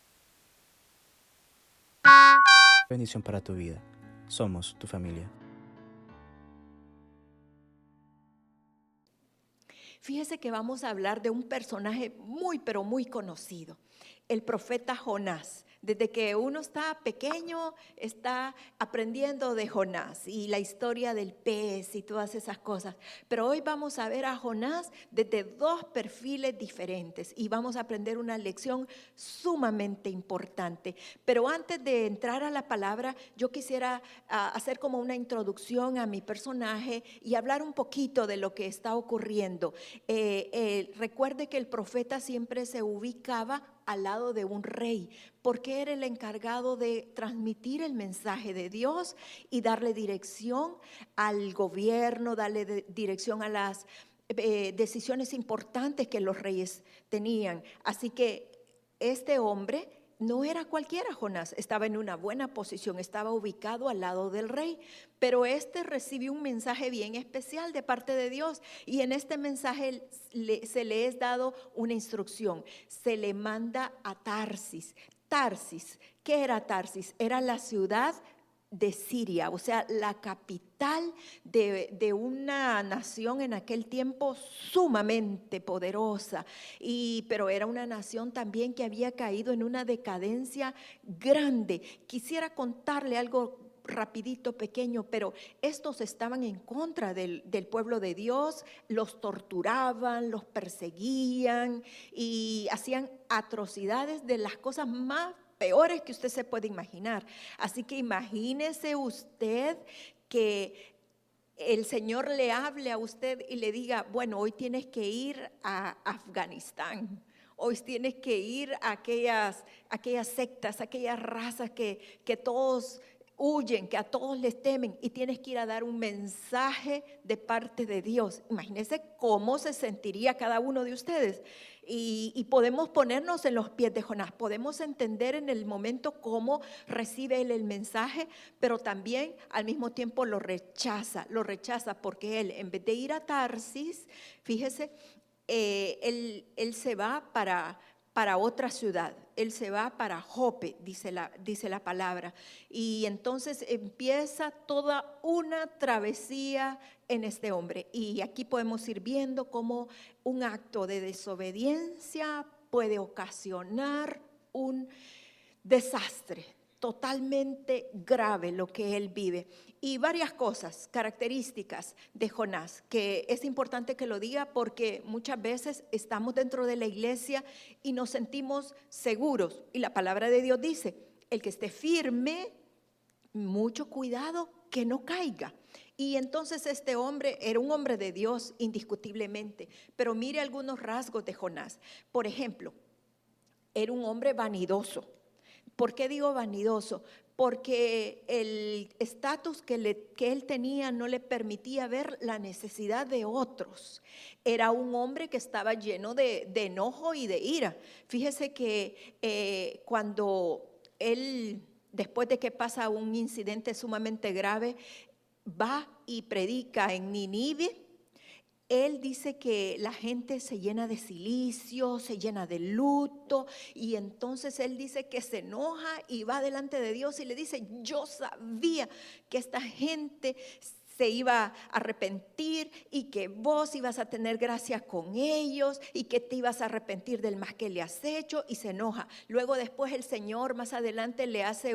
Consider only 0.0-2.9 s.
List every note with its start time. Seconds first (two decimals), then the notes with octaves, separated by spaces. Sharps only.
2.05 C#4 C#6 F#6
2.46 G5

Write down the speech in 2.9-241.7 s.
bendición para tu vida. Somos tu familia. Fíjese que vamos a hablar de un personaje muy, pero muy conocido, el profeta Jonás. Desde que uno está pequeño, está aprendiendo de Jonás y la historia del pez y todas esas cosas. Pero hoy vamos a ver a Jonás desde dos perfiles diferentes y vamos a aprender una lección sumamente importante. Pero antes de entrar a la palabra, yo quisiera ah, hacer como una introducción a mi personaje y hablar un poquito de lo que está ocurriendo. Eh, eh, recuerde que el profeta siempre se ubicaba al lado de un rey, porque era el encargado de transmitir el mensaje de Dios y darle dirección al gobierno, darle dirección a las eh, decisiones importantes que los reyes tenían. Así que este hombre no era cualquiera Jonás, estaba en una buena posición, estaba ubicado al lado del rey, pero este recibió un mensaje bien especial de parte de Dios. Y en este mensaje se le es dado una instrucción, se le manda a Tarsis. Tarsis, ¿qué era Tarsis? Era la ciudad de Siria, o sea, la capital de, una nación en aquel tiempo sumamente poderosa, y, pero era una nación también que había caído en una decadencia grande. Quisiera contarle algo rapidito, pequeño, pero estos estaban en contra del, del, pueblo de Dios, los torturaban, los perseguían y hacían atrocidades de las cosas más peores que usted se puede imaginar. Así que imagínese usted que el Señor le hable a usted y le diga, bueno, hoy tienes que ir a Afganistán. Hoy tienes que ir a aquellas, aquellas sectas, aquellas razas que, que todos huyen, que a todos les temen y tienes que ir a dar un mensaje de parte de Dios. Imagínense cómo se sentiría cada uno de ustedes. Y, podemos ponernos en los pies de Jonás, podemos entender en el momento cómo recibe él el mensaje, pero también al mismo tiempo lo rechaza, lo rechaza porque él, en vez de ir a Tarsis, fíjese, eh, él, él se va para para otra ciudad. Él se va para Jope, dice la, dice la palabra. Y entonces empieza toda una travesía en este hombre. Y aquí podemos ir viendo cómo un acto de desobediencia puede ocasionar un desastre totalmente grave lo que él vive. Y varias cosas, características de Jonás, que es importante que lo diga porque muchas veces estamos dentro de la iglesia y nos sentimos seguros. Y la palabra de Dios dice, el que esté firme, mucho cuidado que no caiga. Y entonces este hombre era un hombre de Dios indiscutiblemente, pero mire algunos rasgos de Jonás. Por ejemplo, era un hombre vanidoso ¿Por qué digo vanidoso? Porque el estatus que, él tenía no le permitía ver la necesidad de otros. Era un hombre que estaba lleno de, enojo y de ira. Fíjese que eh, cuando él, después de que pasa un incidente sumamente grave, va y predica en Ninive, él dice que la gente se llena de silicio, se llena de luto, y entonces él dice que se enoja y va delante de Dios y le dice, yo sabía que esta gente se iba a arrepentir y que vos ibas a tener gracia con ellos y que te ibas a arrepentir del más que le has hecho y se enoja. Luego después el Señor más adelante le hace